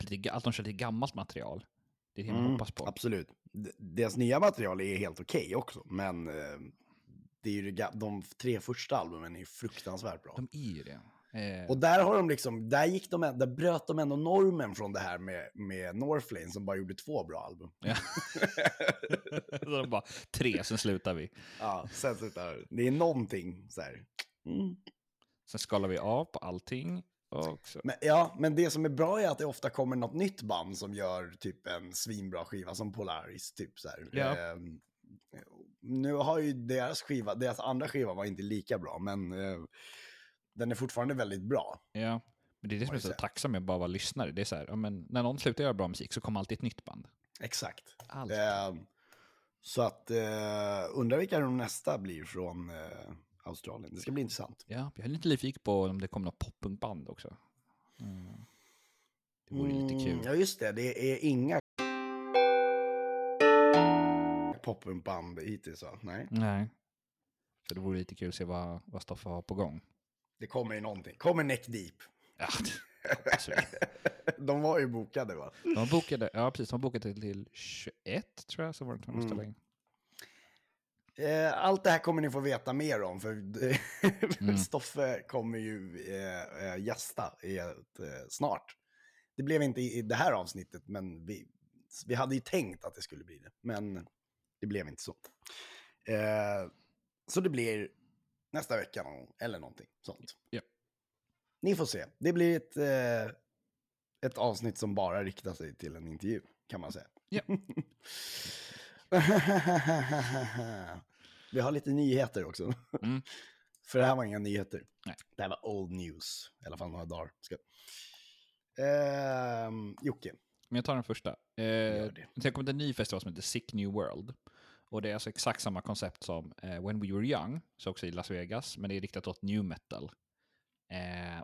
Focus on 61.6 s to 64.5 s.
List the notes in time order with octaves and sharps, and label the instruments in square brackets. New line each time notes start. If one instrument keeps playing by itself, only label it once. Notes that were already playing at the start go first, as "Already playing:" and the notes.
[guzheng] C4 G4
[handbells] B4 G5
[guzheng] D4 [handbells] A4 D5
[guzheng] E2 [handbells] F#5 A#5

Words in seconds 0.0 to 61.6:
lite, att de kör lite gammalt material. Det är det man Mm, hoppas på. Absolut. Deras nya material är helt okej också, men eh, det är ju de tre första albumen är fruktansvärt bra. De är ju det. Eh, Och där har de liksom, där gick de, där bröt de ändå normen från det här med, med Northlane som bara gjorde två bra album. ja. Så de bara, tre, sen slutar vi. Ja, sen slutar det är någonting så här. Mm. Sen skalar vi av på allting. Och så. Men, ja, men det som är bra är att det ofta kommer något nytt band som gör typ en svinbra skiva som Polaris. Typ så. Ja. Ehm, nu har ju deras skiva, deras andra skiva var inte lika bra, men eh, den är fortfarande väldigt bra. Ja, men det är det som är så säga. tacksam med att bara vara lyssnare. Det är så här, ja, men när någon slutar göra bra musik så kommer alltid ett nytt band. Exakt. Ehm, så att uh, undrar vilka de nästa blir från eh, Australien. Det ska bli intressant. Ja, jag är lite nyfiken på om det kommer något poppunkband också. Mm. Det vore lite Mm, kul. Ja, just det. Det är inga